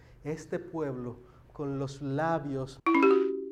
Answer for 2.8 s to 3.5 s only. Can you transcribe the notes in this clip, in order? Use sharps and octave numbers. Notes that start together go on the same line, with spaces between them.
E4
C#4
G4
F#4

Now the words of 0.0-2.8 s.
este pueblo con los labios